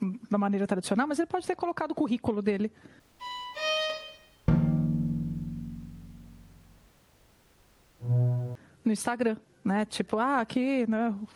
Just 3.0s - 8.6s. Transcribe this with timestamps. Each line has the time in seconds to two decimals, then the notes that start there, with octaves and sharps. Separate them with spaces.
3.21 B5
3.55 D#5
4.48 F#1 D#3 F3 A#3
8.01 B2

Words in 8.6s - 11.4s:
no Instagram, né? Tipo, ah, aqui, né?